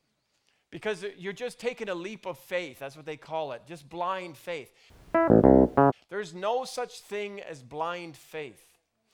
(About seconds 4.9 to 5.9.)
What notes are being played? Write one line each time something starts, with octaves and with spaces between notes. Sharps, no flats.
E4
A1
C2
C#3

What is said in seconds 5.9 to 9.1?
There's no such thing as blind faith.